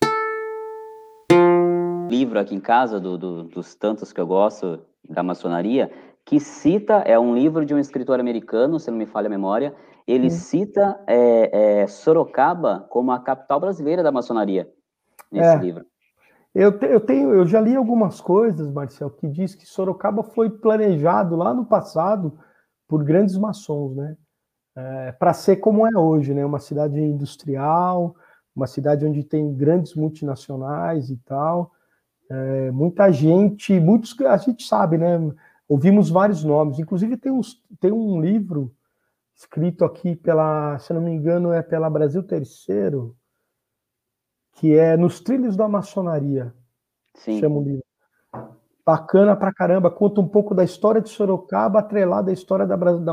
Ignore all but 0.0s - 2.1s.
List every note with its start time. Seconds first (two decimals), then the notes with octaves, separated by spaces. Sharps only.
0.02 A4
1.30 F3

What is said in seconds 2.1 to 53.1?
livro aqui em casa, do, do, dos tantos que eu gosto da maçonaria, que cita, é um livro de um escritor americano, se não me falha a memória, ele hum. cita é, é, Sorocaba como a capital brasileira da maçonaria, nesse é. livro. Eu, te, eu, tenho, eu já li algumas coisas, Marcel, que diz que Sorocaba foi planejado lá no passado por grandes maçons, né? É, para ser como é hoje, né? Uma cidade industrial, uma cidade onde tem grandes multinacionais e tal. É, muita gente, muitos, a gente sabe, né? Ouvimos vários nomes, inclusive tem, uns, tem um livro escrito aqui pela, se não me engano, é pela Brasil Terceiro, que é Nos Trilhos da Maçonaria. Sim. Chama o livro. Bacana pra caramba, conta um pouco da história de Sorocaba, atrelada à história da, da